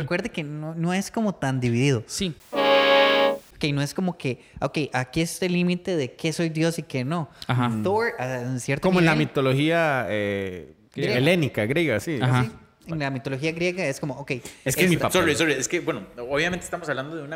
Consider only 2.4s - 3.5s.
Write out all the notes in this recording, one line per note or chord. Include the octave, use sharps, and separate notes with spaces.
D#2 G#3 A#3 C#4 C#5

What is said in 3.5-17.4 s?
Que no es como que, ok, aquí está el límite de qué soy dios y qué no. Ajá. Thor, en cierto Como en la mitología eh, Griega. helénica, griega, sí. Ajá. sí, en la mitología griega es como, ok. Es que mi esta- papá- Sorry, sorry, es que, bueno, obviamente estamos hablando de una